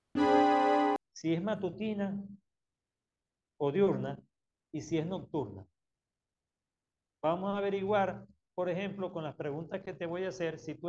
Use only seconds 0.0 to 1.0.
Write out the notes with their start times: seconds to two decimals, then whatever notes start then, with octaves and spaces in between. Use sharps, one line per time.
0.15 C4 D4 G#4 B5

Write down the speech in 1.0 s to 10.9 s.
si es matutina o diurna y si es nocturna. Vamos a averiguar, por ejemplo, con las preguntas que te voy a hacer, si tú